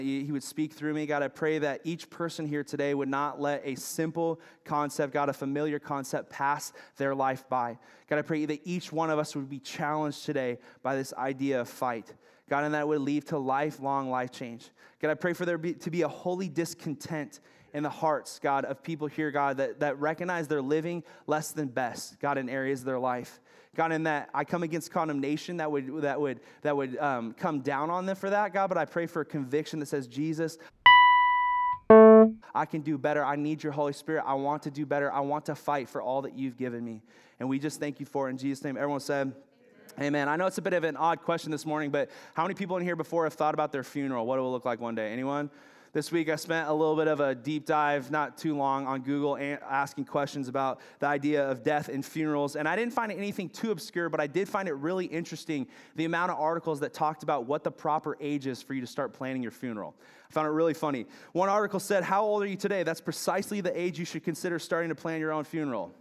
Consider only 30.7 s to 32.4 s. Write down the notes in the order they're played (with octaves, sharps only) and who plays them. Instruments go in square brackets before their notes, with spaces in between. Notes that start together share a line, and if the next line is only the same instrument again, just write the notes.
[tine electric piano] B5
A3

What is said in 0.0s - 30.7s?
He would speak through me. God, I pray that each person here today would not let a simple concept, God, a familiar concept, pass their life by. God, I pray that each one of us would be challenged today by this idea of fight. God, and that would lead to lifelong life change. God, I pray for there be, to be a holy discontent in the hearts, God, of people here, God, that, that recognize they're living less than best, God, in areas of their life. God, in that I come against condemnation that would, that would, that would um, come down on them for that, God, but I pray for a conviction that says, Jesus,